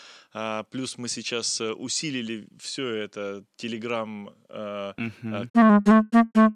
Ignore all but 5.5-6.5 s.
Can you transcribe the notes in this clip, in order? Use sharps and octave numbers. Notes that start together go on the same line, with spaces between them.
A#3
A3
G#3
G#3
A3
A#3
A3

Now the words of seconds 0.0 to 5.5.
а, плюс мы сейчас э, усилили все это телеграм э, э,